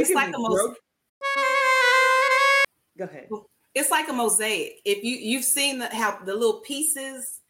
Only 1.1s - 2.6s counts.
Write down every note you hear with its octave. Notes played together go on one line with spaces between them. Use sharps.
C#5
C#5
C5
C#5
C5
B4
C5
C#5
C5
C#5